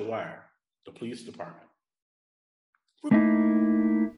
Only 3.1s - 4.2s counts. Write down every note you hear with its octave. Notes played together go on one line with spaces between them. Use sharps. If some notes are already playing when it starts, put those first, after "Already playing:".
A3 A#3 D#4 E4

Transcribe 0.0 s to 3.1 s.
wire, the police department. We're